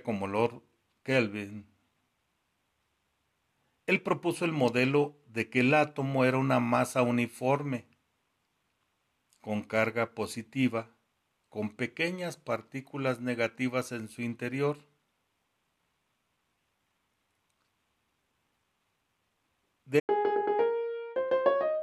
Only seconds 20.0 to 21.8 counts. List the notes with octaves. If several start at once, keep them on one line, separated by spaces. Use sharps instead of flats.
G#4
G#4
G#4
G#4
A#4
C5
C5
C#5
D#5